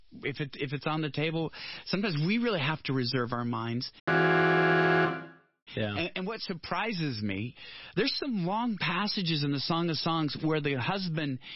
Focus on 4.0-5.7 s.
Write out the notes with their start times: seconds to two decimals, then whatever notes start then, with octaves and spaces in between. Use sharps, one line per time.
4.08 E3 C4 F4 F#4 G#4 D5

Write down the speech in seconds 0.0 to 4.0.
if it if it's on the table, sometimes we really have to reserve our minds.